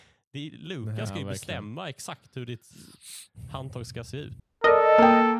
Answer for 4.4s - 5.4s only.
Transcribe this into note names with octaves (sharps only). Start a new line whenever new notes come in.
A4 A#4 D5 D#5
A#3 G5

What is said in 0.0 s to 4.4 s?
det är, Lukas Ja, ska ju verkligen. bestämma exakt hur ditt handtag ska se ut.